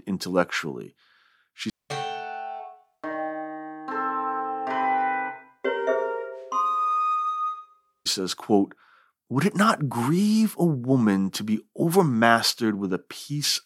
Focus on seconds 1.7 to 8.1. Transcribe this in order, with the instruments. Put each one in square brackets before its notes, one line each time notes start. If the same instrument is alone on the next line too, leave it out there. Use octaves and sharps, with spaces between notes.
[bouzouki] A3 F#5 G5
[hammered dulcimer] D#3
C4 A4
C3 B4
[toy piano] G4 B4 C#5 [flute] A#4
[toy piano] G#4 C5 E5
[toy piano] C6 [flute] D#6